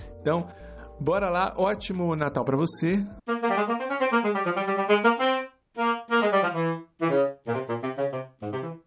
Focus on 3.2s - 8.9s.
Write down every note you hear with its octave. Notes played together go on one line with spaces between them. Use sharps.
A#3
A#3
G3
G#3
A#3
C4
C#4
C4
A#3
G#3
G3
F3
G3
G3
G3
G#3
A#3
C4
A#3
A#3
G#3
G3
F3
E3
E3
C#3
A#2
C3
A#2
C3
C#3
C3
G#2
C3
E3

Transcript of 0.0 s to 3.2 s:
Então, bora lá. Ótimo Natal para você